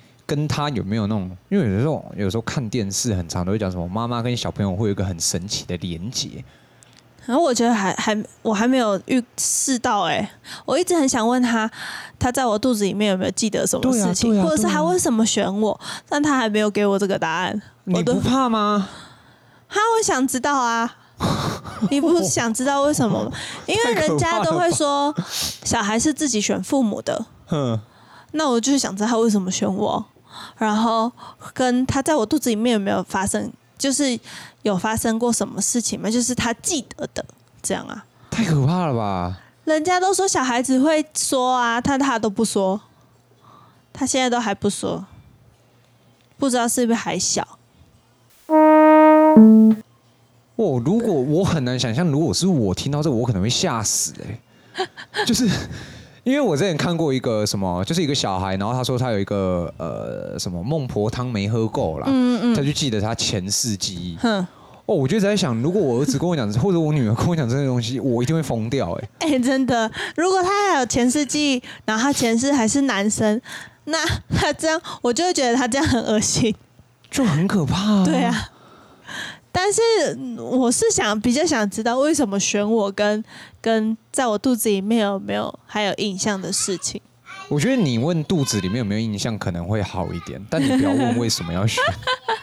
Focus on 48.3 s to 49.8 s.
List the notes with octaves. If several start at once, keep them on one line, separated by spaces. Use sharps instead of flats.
D#4
A3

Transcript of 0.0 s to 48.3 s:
跟他有没有那种？因为有时候有时候看电视很常都会讲什么妈妈跟小朋友会有一个很神奇的连接。然后我觉得还还我还没有预试到哎、欸，我一直很想问他，他在我肚子里面有没有记得什么事情，啊啊啊、或者是他为什么选我？但他还没有给我这个答案。你不怕吗？哈，我想知道啊。你不是想知道为什么吗？因为人家都会说小孩是自己选父母的。那我就是想知道他为什么选我，然后跟他在我肚子里面有没有发生，就是有发生过什么事情吗？就是他记得的这样啊？太可怕了吧！人家都说小孩子会说啊，但他都不说，他现在都还不说，不知道是不是还小。